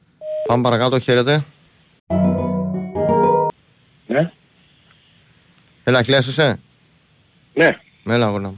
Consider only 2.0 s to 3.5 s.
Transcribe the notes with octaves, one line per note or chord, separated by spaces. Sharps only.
F#2 D#3 F#3 E4 E5
B3 B4
B3 B4
F#4
D#3 A#3 D#4 G#4
A#3 A#4
B3 B4